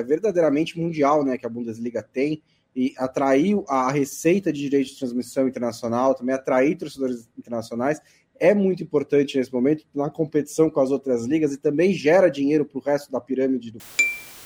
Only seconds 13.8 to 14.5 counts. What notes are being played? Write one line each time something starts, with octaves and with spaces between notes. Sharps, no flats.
D7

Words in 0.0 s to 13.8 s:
verdadeiramente mundial né, que a Bundesliga tem, e atrair a receita de direito de transmissão internacional, também atrair torcedores internacionais, é muito importante nesse momento na competição com as outras ligas e também gera dinheiro para o resto da pirâmide do